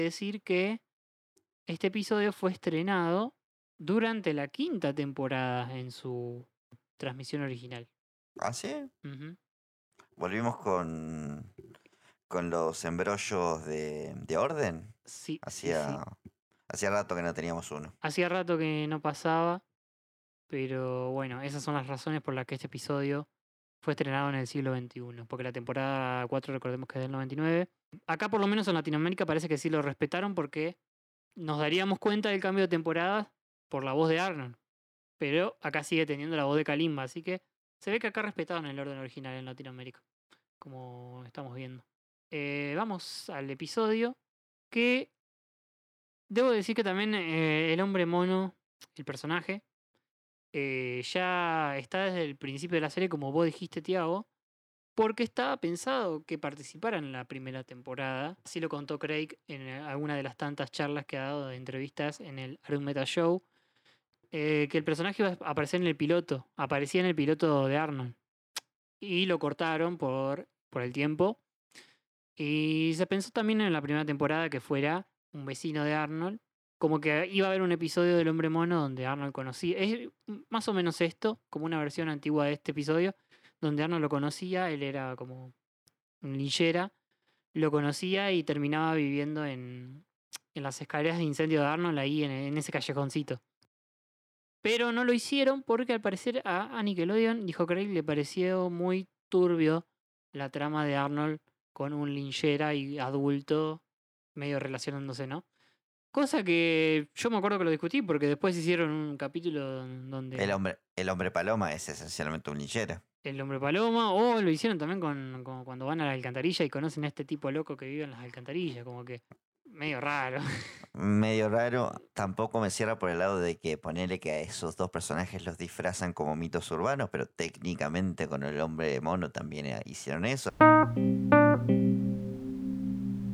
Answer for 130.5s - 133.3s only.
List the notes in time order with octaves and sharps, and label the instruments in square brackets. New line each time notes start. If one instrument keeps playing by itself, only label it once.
[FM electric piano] A#2 [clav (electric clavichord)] D#4
[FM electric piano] G3 C4
[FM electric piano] A#2 [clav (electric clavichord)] D4
[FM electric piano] G3 C4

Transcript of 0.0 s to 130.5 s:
decir que este episodio fue estrenado durante la quinta temporada en su transmisión original. ¿Ah, sí? Volvimos con, con los embrollos de, de orden. Sí, sí, Hacía, sí. hacía rato que no teníamos uno. Hacía rato que no pasaba, pero bueno, esas son las razones por las que este episodio fue estrenado en el siglo XXI, porque la temporada 4 recordemos que es del 99. Acá por lo menos en Latinoamérica parece que sí lo respetaron porque nos daríamos cuenta del cambio de temporada por la voz de Arnold, pero acá sigue teniendo la voz de Kalimba, así que se ve que acá respetaron el orden original en Latinoamérica, como estamos viendo. Eh, vamos al episodio que debo decir que también eh, el hombre mono, el personaje, eh, ya está desde el principio de la serie, como vos dijiste, Tiago, porque estaba pensado que participara en la primera temporada. Así lo contó Craig en alguna de las tantas charlas que ha dado de entrevistas en el Arun Meta Show. Eh, que el personaje iba a aparecer en el piloto, aparecía en el piloto de Arnold. Y lo cortaron por, por el tiempo. Y se pensó también en la primera temporada que fuera un vecino de Arnold. Como que iba a haber un episodio del hombre mono donde Arnold conocía. Es más o menos esto, como una versión antigua de este episodio, donde Arnold lo conocía, él era como un linchera, lo conocía y terminaba viviendo en, en las escaleras de incendio de Arnold, ahí en, en ese callejoncito. Pero no lo hicieron porque al parecer a, a Nickelodeon, dijo Craig, le pareció muy turbio la trama de Arnold con un linchera y adulto medio relacionándose, ¿no? Cosa que yo me acuerdo que lo discutí porque después hicieron un capítulo donde El hombre, el hombre paloma es esencialmente un linchera. el hombre paloma, o lo hicieron también con, con cuando van a la alcantarilla y conocen a este tipo loco que vive en las alcantarillas, como que medio raro. Medio raro, tampoco me cierra por el lado de que ponerle que a esos dos personajes los disfrazan como mitos urbanos, pero técnicamente con el hombre mono también eh, hicieron eso,